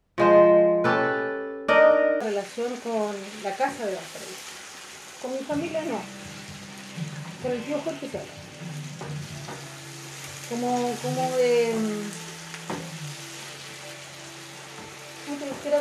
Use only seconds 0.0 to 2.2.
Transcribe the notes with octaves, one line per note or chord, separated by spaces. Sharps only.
F3 G#3 C5
C#4 G4 A4 B4
D4 D#4 A#4 D#5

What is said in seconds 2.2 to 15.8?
relación con la casa de Valparaíso. Con mi familia no. Con el tío Jorge habla. Como, como de. mm, era